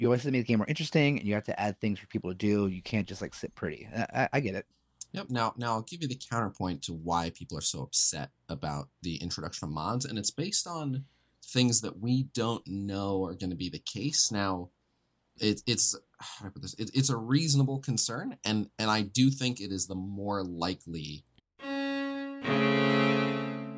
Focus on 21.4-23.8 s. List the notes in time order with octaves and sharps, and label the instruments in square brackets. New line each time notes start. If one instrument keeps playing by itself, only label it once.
[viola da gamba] C#4
C#3 A3 C4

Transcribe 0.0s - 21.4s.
You always have to make the game more interesting, and you have to add things for people to do. You can't just like sit pretty. I, I get it. Yep. Now, now I'll give you the counterpoint to why people are so upset about the introduction of mods, and it's based on things that we don't know are going to be the case. Now, it, it's how I put this? It, it's a reasonable concern, and and I do think it is the more likely